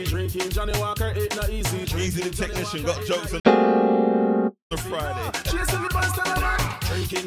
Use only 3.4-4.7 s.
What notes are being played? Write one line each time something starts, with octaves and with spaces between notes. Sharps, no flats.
G3 A3 A#3 C4 F#4 G#4